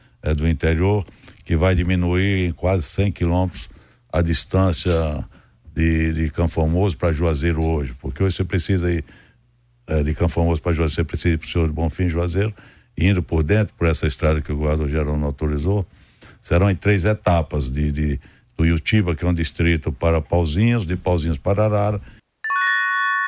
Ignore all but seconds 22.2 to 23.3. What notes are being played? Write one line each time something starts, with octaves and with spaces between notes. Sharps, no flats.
A6
C#6
F#6
A#6
A6